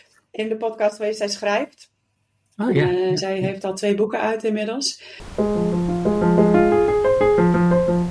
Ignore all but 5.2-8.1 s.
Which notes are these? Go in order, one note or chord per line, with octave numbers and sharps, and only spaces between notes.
G#3
F3
F3
F4
G#3
F3
G#3
F4
G#4
G#4
C5
G#4
F3
F3
C5
F3